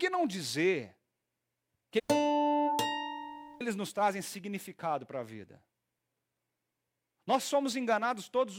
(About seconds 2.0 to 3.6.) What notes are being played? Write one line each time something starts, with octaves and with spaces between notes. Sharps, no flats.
D4
A#5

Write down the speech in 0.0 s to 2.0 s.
que não dizer que